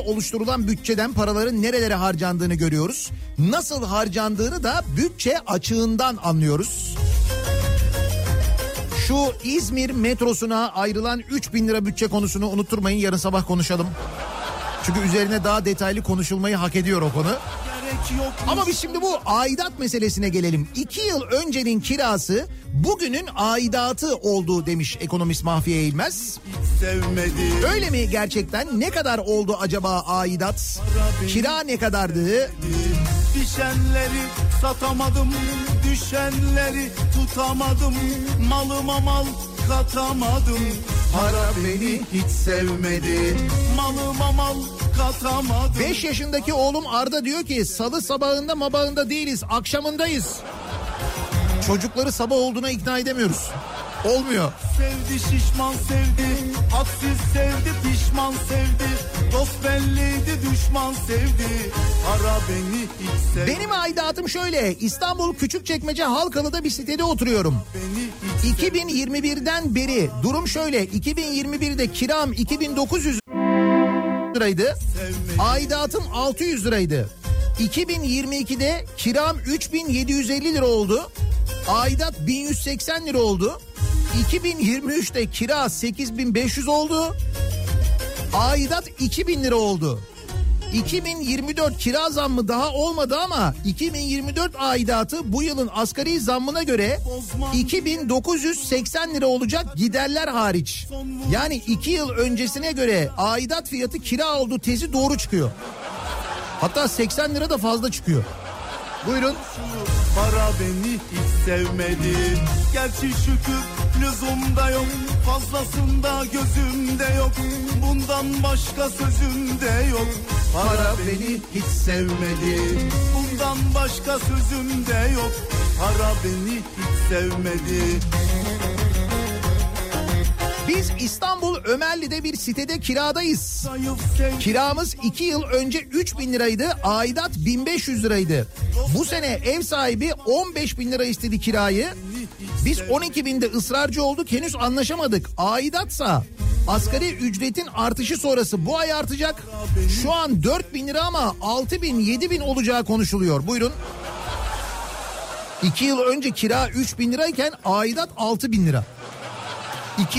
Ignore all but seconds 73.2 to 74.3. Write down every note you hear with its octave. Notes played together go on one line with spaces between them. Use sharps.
G3 C4 E4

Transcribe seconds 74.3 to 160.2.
liraydı. Aidatım 600 liraydı. 2022'de kiram 3750 lira oldu. Aidat 1180 lira oldu. 2023'te kira 8500 oldu. Aidat 2000 lira oldu. 2024 kira zammı daha olmadı ama 2024 aidatı bu yılın asgari zammına göre 2980 lira olacak giderler hariç. Yani 2 yıl öncesine göre aidat fiyatı kira olduğu tezi doğru çıkıyor. Hatta 80 lira da fazla çıkıyor. Buyurun. Para beni hiç sevmedi Gerçi şükür lüzumda yok Fazlasında gözümde yok Bundan başka sözümde yok Para beni hiç sevmedi Bundan başka sözümde yok Para beni hiç sevmedi Biz İstanbul Ömerli'de bir sitede kiradayız. Kiramız 2 yıl önce 3 bin liraydı, aidat 1500 liraydı. Bu sene ev sahibi 15 bin lira istedi kirayı. Biz 12 binde ısrarcı olduk henüz anlaşamadık. Aidatsa asgari ücretin artışı sonrası bu ay artacak. Şu an 4 bin lira ama 6 bin 7 bin olacağı konuşuluyor. Buyurun. 2 yıl önce kira 3 bin lirayken aidat 6 bin lira. 2